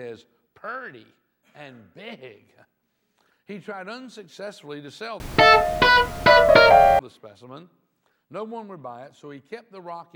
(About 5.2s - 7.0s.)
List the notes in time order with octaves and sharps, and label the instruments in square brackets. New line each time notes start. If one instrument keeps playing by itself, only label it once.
[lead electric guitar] A4 [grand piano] D#5 F5
[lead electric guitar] B4
[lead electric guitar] B4 [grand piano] D5 E5
[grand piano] C#5 D#5
[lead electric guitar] A#4
[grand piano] F5 G5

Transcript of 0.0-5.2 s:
as purty and big. He tried unsuccessfully to sell